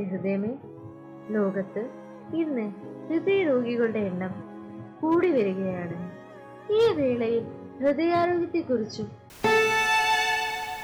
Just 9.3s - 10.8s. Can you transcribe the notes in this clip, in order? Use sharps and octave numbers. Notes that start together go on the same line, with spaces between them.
A4 F#5 A5